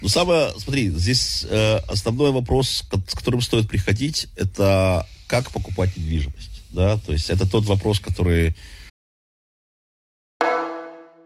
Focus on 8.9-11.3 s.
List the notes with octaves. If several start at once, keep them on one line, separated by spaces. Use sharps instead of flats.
E3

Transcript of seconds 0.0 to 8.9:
Но самое, смотри, здесь э, основной вопрос, с которым стоит приходить, это как покупать недвижимость. Да? То есть это тот вопрос, который